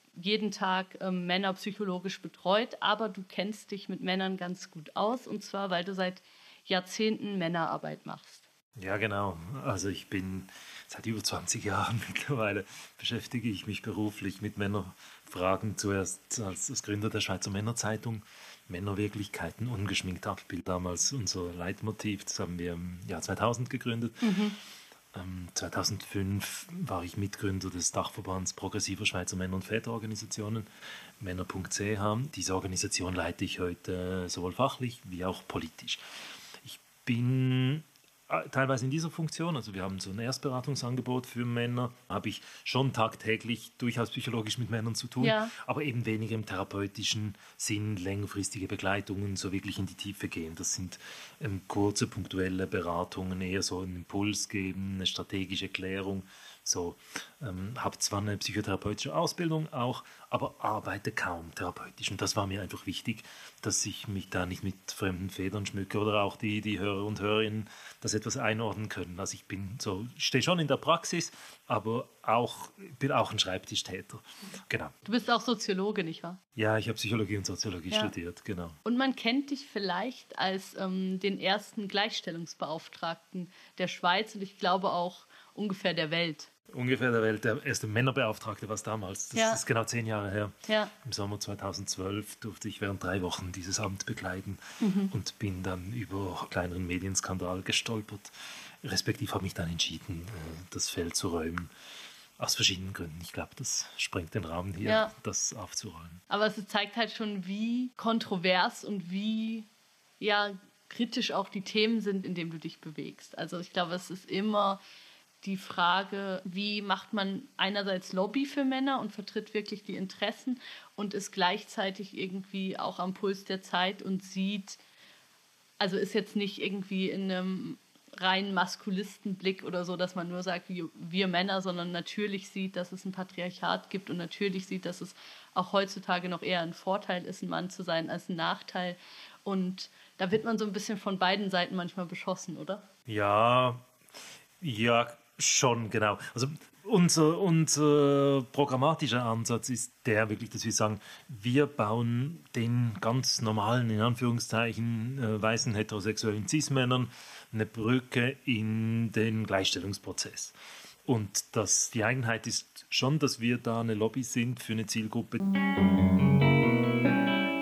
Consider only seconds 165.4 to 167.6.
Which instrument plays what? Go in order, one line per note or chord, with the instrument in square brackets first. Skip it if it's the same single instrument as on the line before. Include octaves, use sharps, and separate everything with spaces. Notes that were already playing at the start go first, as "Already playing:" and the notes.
Already playing: [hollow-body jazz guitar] G3
[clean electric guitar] C#4
[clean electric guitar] F#2 [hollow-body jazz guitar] G3
[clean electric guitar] F#2
C#3
[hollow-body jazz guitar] A#3 [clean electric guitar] E4
[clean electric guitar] B2
E4
[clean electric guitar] G3 [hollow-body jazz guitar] C#4
[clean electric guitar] E4